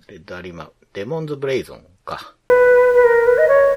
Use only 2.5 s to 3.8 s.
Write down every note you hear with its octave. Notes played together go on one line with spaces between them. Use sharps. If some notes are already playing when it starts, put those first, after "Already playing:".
Already playing: B4
B4
A#4
B4
D#5
C#5